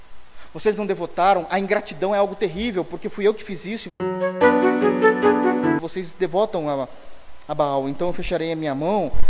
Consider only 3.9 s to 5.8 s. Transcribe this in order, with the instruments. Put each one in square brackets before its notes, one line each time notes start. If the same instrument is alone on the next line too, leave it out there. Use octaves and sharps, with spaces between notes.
[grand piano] F#3
[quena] C#5
[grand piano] B3 D4 [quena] B4
[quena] F#4
[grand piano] F#3 [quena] G#4
[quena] A4
[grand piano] B3 D4 [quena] G#4
[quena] F#4
[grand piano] D3 [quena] E4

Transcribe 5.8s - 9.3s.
vocês devotam a, a Baal. Então eu fecharei a minha mão